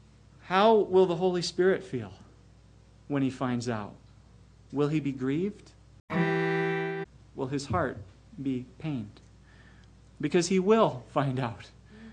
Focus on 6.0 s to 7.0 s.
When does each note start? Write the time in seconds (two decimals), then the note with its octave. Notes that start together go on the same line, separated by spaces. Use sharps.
6.10 E3 G4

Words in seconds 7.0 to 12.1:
Will his heart be pained? Because he will find out.